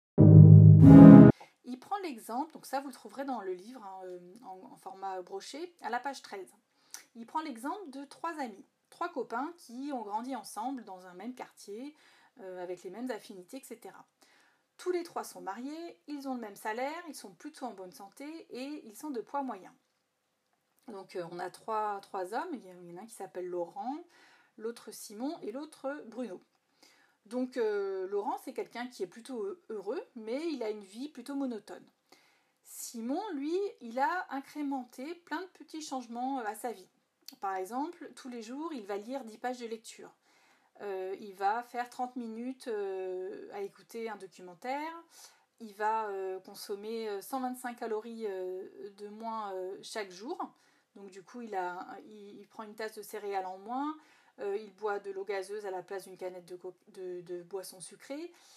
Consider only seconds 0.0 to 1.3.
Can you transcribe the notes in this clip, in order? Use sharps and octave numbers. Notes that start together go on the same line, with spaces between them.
G#2 D#3 G3
E2 C3 E3 G#3 C#4